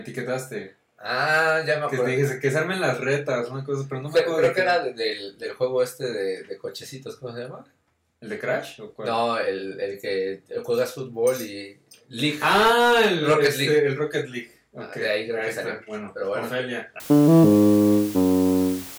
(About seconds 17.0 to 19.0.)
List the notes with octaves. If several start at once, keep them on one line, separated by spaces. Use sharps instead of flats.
D3
E3
G#2
F#2